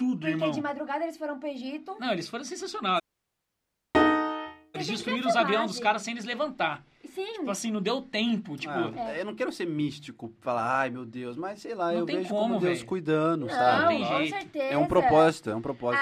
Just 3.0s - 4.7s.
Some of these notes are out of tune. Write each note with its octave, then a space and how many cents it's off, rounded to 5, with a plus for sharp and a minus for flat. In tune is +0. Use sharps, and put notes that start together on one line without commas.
D#4 +0 F#4 +0 A4 +0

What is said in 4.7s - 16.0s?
Eles Você tem destruíram os aviões dos caras sem eles levantar. Sim, Tipo assim, não deu tempo. Tipo, Ah, Eu não quero ser místico, falar, ai meu Deus, mas sei lá, Não eu tem vejo como, como Deus velho. cuidando, não, sabe? tem com jeito. certeza. É um propósito, é um propósito.